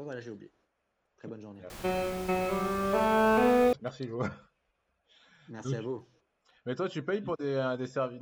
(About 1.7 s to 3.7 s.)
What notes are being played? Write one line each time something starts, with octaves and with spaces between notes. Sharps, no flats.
F#3
F#3
G3
A3
B3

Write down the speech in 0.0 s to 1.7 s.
Ah, Voilà, j'ai oublié. Très bonne journée.